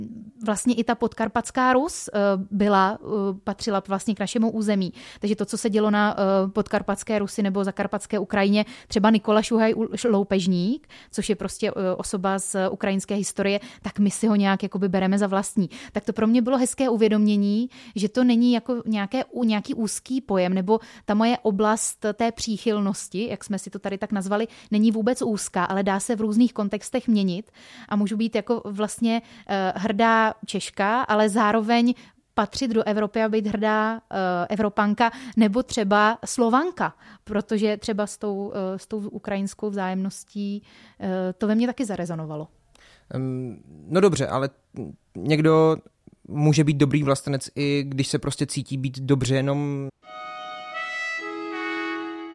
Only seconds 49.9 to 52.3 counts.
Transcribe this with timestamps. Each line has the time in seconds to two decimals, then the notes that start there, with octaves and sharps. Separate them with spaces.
50.06 D#5 F#5
50.73 E5
51.18 E4 G#4
51.52 F#4